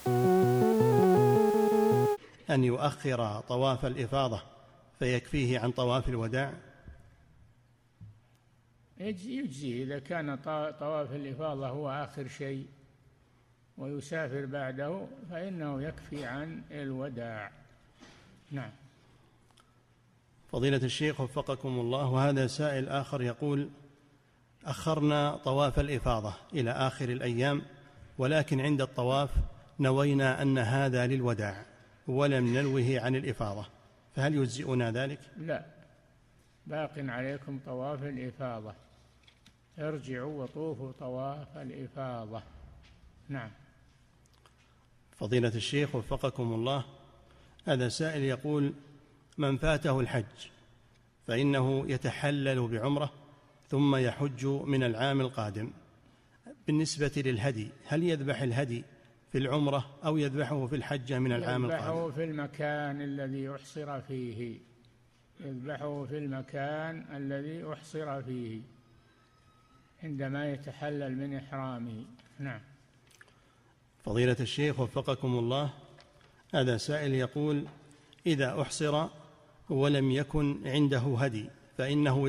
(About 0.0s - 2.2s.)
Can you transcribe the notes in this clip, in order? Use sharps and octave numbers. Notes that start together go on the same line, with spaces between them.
B2 F#4
F#3
B2
A3
B2 A4
G#4
F#3 F#4
B2 G#4
A3
A3
A3
B2